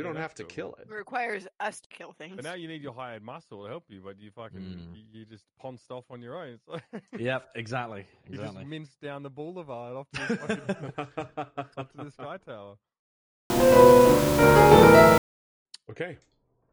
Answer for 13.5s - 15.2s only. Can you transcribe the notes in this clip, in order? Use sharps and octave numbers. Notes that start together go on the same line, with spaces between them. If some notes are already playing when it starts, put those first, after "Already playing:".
Already playing: C#2 B2
C5
C#2 B2 B4
D2 D3
D2 D3 A#4
G#4
B1 A2 E3 A4
A#4
E5